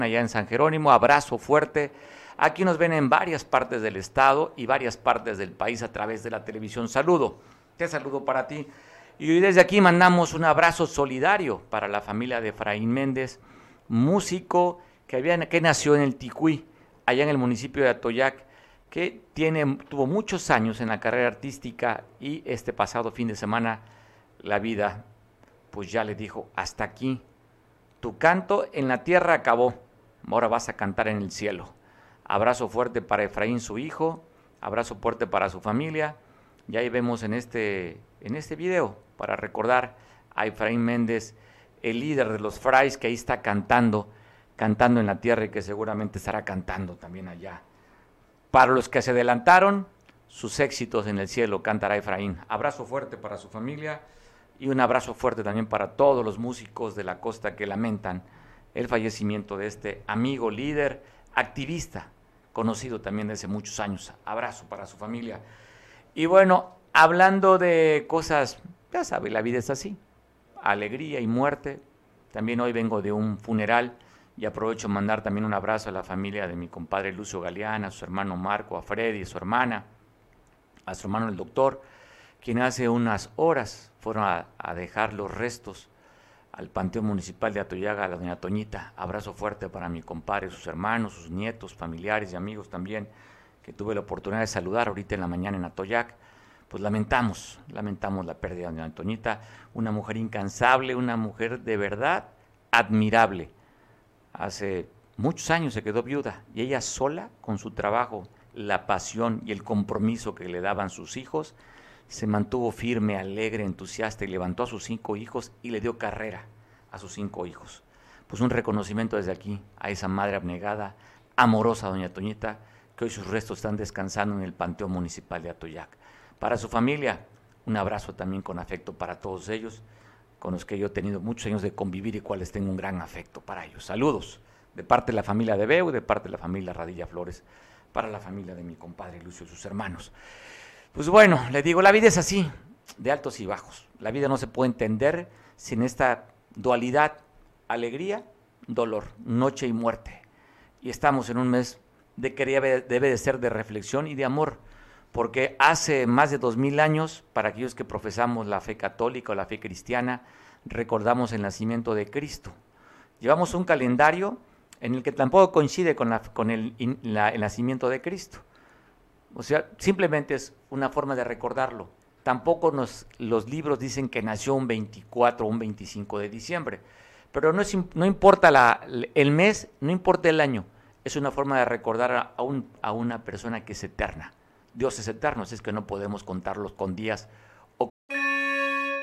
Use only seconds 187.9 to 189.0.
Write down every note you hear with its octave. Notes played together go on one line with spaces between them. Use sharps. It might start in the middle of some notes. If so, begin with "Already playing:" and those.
C#4 C#5 A6 D#7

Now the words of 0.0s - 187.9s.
allá en San Jerónimo. Abrazo fuerte Aquí nos ven en varias partes del estado y varias partes del país a través de la televisión. Saludo, te saludo para ti. Y desde aquí mandamos un abrazo solidario para la familia de Efraín Méndez, músico que, había, que nació en el Ticuí, allá en el municipio de Atoyac, que tiene, tuvo muchos años en la carrera artística y este pasado fin de semana la vida pues ya le dijo, hasta aquí, tu canto en la tierra acabó, ahora vas a cantar en el cielo. Abrazo fuerte para Efraín, su hijo. Abrazo fuerte para su familia. Y ahí vemos en este, en este video, para recordar a Efraín Méndez, el líder de los Frais, que ahí está cantando, cantando en la tierra y que seguramente estará cantando también allá. Para los que se adelantaron, sus éxitos en el cielo cantará Efraín. Abrazo fuerte para su familia y un abrazo fuerte también para todos los músicos de la costa que lamentan el fallecimiento de este amigo líder, activista, conocido también desde muchos años. Abrazo para su familia. Y bueno, hablando de cosas, ya sabe, la vida es así, alegría y muerte. También hoy vengo de un funeral y aprovecho mandar también un abrazo a la familia de mi compadre Lucio Galeana, a su hermano Marco, a Freddy, a su hermana, a su hermano el doctor, quien hace unas horas fueron a, a dejar los restos al Panteón Municipal de Atoyaga, a la doña Toñita. Abrazo fuerte para mi compadre, sus hermanos, sus nietos, familiares y amigos también, que tuve la oportunidad de saludar ahorita en la mañana en Atoyac. Pues lamentamos, lamentamos la pérdida de doña Toñita, una mujer incansable, una mujer de verdad admirable. Hace muchos años se quedó viuda y ella sola, con su trabajo, la pasión y el compromiso que le daban sus hijos, se mantuvo firme, alegre, entusiasta y levantó a sus cinco hijos y le dio carrera a sus cinco hijos. Pues un reconocimiento desde aquí a esa madre abnegada, amorosa doña Toñita, que hoy sus restos están descansando en el Panteón Municipal de Atoyac. Para su familia, un abrazo también con afecto para todos ellos, con los que yo he tenido muchos años de convivir y cuales tengo un gran afecto para ellos. Saludos de parte de la familia de Beu, de parte de la familia Radilla Flores, para la familia de mi compadre Lucio y sus hermanos. Pues bueno, le digo, la vida es así, de altos y bajos. La vida no se puede entender sin esta dualidad, alegría, dolor, noche y muerte. Y estamos en un mes de que debe, de ser de reflexión y de amor, porque hace más de dos mil años, para aquellos que profesamos la fe católica o la fe cristiana, recordamos el nacimiento de Cristo. Llevamos un calendario en el que tampoco coincide con, con el, el nacimiento de Cristo. O sea, simplemente es una forma de recordarlo. Tampoco nos, los libros dicen que nació un 24 o un 25 de diciembre. Pero no, es, no importa el mes, no importa el año. Es una forma de recordar a, un, a una persona que es eterna. Dios es eterno, así es que no podemos contarlos con días o